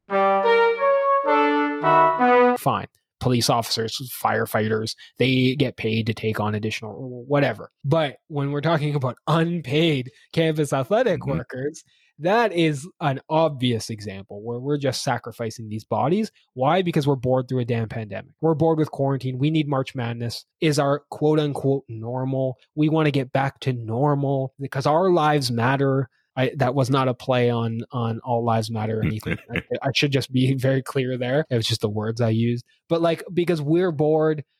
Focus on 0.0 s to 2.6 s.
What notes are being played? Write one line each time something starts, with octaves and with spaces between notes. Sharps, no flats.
G3
A#4
C#5
D4 A4
D#3 F#4 E5 B5
B3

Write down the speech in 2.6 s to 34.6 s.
Fine. Police officers, firefighters, they get paid to take on additional whatever. But when we're talking about unpaid campus athletic mm-hmm. workers, that is an obvious example where we're just sacrificing these bodies. Why? Because we're bored through a damn pandemic. We're bored with quarantine. We need March Madness. Is our quote unquote normal? We want to get back to normal because our lives matter. I, that was not a play on on all lives matter or anything. I, I should just be very clear there. It was just the words I used. But like because we're bored,